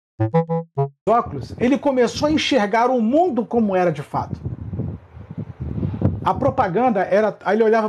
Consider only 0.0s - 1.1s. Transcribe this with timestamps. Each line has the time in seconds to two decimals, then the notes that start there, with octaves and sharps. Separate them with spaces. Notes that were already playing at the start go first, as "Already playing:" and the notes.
0.20 A2
0.34 E3
0.50 E3
0.78 C#3